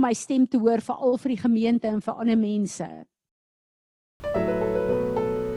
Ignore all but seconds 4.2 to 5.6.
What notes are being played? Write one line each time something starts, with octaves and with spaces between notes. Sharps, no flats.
D5
A2 F#3 A3 E5
B4
A4
B4
B2 F#3 A3 B4
A4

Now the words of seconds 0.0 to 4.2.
my stem te hoor veral vir die gemeente en vir ander mense.